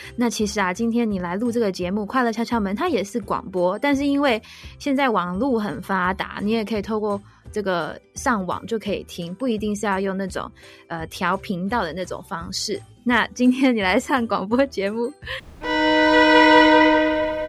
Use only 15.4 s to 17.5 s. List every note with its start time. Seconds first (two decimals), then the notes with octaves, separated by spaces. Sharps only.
15.65 D#4 B4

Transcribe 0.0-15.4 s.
那其实啊，今天你来录这个节目《快乐敲敲门》，它也是广播，但是因为现在网络很发达，你也可以透过这个上网就可以听，不一定是要用那种呃调频道的那种方式。那今天你来上广播节目，